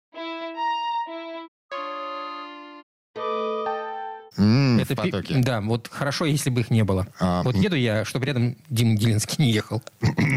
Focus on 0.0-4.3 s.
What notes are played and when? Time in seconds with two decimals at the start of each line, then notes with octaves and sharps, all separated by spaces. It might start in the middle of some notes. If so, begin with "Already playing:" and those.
0.12 E4
0.58 A#5
1.09 E4
1.72 D4 F4 C#5 D#6
3.16 A3 B4 D#5 D6
3.66 A4 G5 A5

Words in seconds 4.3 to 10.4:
Mm, Это в потоке. Пи- да, вот хорошо, если бы их не было. А, вот еду я, чтобы рядом Дима Дилинский не ехал.